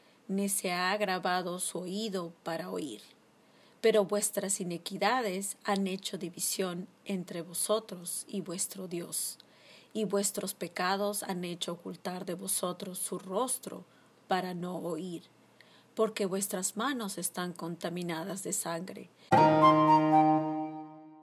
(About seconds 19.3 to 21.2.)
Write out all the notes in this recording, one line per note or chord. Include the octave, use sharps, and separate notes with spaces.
F3 G5
D#3 A#5
C6
A#5
G5